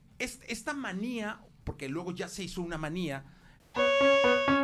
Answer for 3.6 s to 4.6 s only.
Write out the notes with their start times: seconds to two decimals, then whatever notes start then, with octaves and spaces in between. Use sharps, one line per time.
3.76 B3 C#5
4.01 C#4
4.24 B3
4.48 C#4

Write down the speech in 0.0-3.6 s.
es- esta manía, porque luego ya se hizo una manía